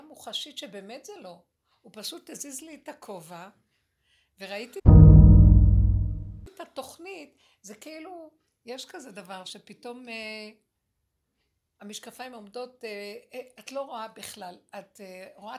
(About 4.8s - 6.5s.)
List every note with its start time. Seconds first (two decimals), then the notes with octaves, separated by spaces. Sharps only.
4.86 D1 A1 G2 D#3